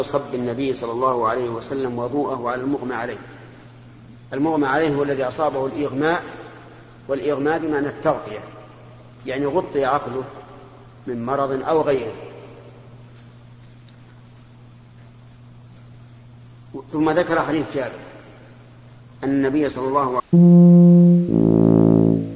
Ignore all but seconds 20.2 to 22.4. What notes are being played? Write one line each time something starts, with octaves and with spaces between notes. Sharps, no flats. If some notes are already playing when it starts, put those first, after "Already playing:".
F3
A1